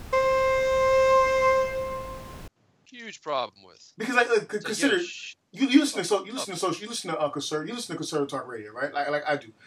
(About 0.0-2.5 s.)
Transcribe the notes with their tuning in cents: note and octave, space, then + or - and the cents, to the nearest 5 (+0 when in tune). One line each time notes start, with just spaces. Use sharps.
C5 +10